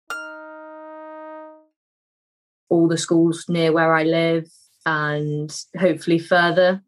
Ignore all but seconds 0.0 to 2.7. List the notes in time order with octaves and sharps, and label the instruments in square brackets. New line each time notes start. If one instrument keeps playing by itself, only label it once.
[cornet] D#4 [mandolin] F6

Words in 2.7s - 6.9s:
all the schools near where I live and hopefully further.